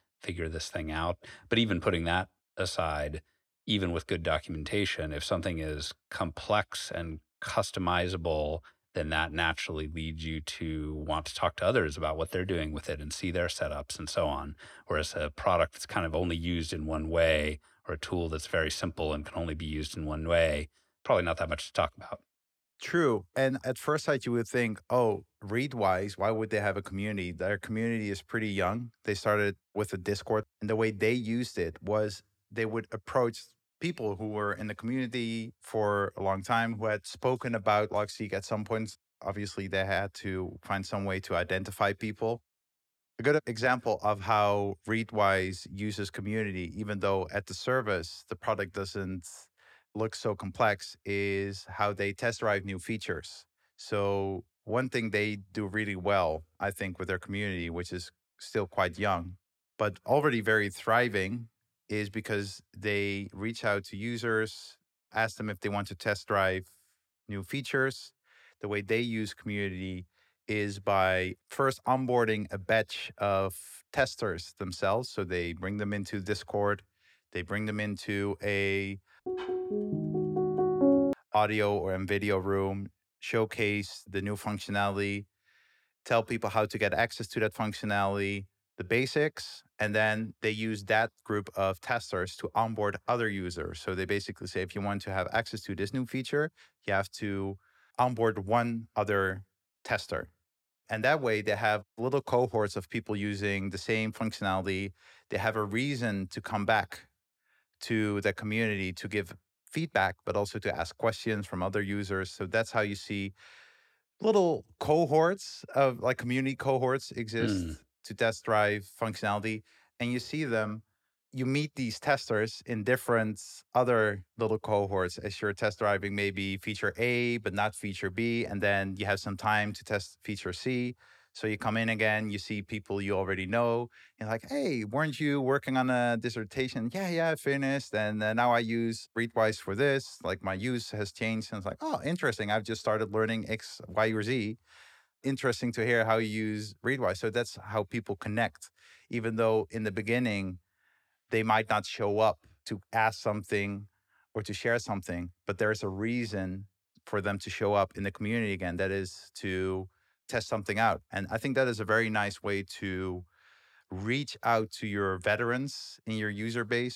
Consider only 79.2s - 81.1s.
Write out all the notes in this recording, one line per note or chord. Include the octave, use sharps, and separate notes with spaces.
F#4
F#4
G#3
D#3
F#4
F#4
F#4
C#4